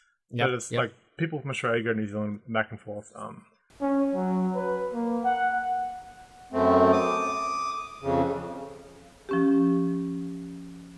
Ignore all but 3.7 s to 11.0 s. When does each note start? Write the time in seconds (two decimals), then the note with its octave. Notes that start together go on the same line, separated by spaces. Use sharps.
3.82 C#4
4.15 F#3
4.55 B4
4.93 A#3
5.24 F#5
6.53 F#2 A3 C4
6.92 D6 D#6
8.02 F2 C#3
9.29 F3 C#4 G4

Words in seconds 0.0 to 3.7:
Yep, but it's yep. like people from Australia go to New Zealand back and forth. Um,